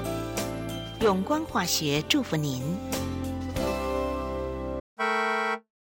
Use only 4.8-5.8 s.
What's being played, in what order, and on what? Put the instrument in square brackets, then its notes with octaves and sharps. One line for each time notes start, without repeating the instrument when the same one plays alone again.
[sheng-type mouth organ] A3 A#4 E5 G5 B5 C#6